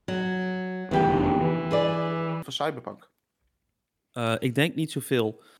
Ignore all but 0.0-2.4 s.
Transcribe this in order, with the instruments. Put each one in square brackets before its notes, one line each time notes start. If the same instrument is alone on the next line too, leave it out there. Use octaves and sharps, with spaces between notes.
[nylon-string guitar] F#3
[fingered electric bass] G1 E3 [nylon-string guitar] B3 G4 G5
[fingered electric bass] F1 E2 D3
E3
[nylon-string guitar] G#4 B4 D5